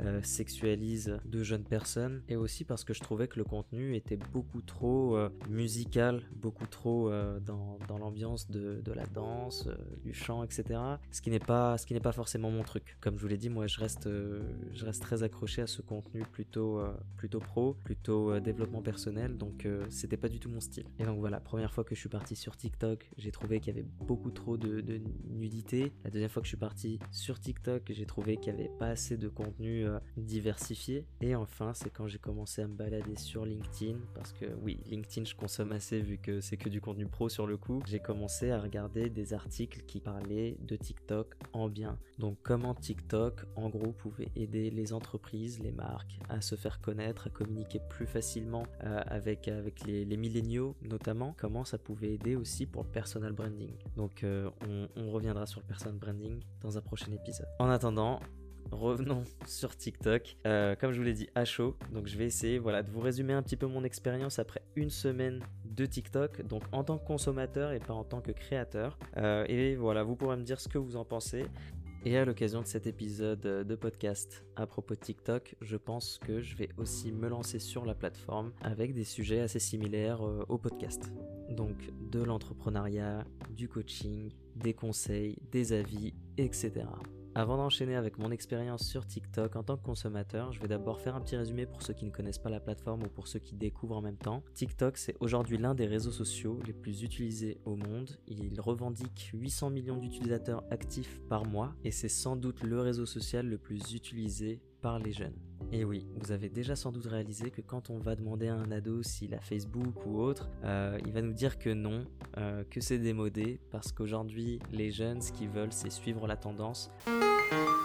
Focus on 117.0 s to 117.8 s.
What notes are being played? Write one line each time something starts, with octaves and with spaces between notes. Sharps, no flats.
A#3
G#4
C7
D#3
D6